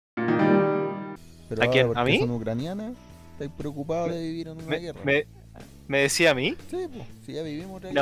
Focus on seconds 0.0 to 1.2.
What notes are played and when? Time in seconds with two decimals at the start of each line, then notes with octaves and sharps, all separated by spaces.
0.17 A#2
0.28 D#3
0.39 G3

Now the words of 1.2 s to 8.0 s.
Pero ¿A ahora quién? ¿A mí? son ucranianas, estás preocupado de vivir en una me, guerra. me- me decía a mí. Sí, pues, si ya vivimos otra guerra.